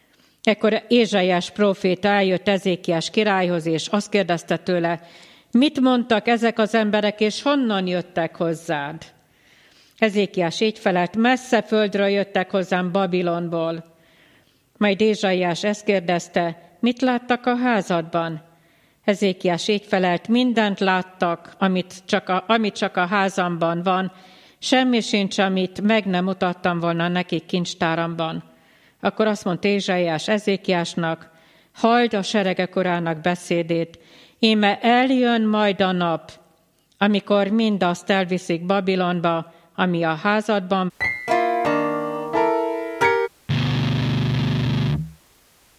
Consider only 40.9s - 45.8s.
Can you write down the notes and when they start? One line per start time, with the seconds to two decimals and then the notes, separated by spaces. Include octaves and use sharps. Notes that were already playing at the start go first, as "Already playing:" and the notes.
41.01 B6 C7
41.28 A#3 E4 F4
41.65 D#3 A#3 D4
42.33 E4 A4 A#4
43.01 G4 A#4 F6 G#6 C#7
43.50 D2 B2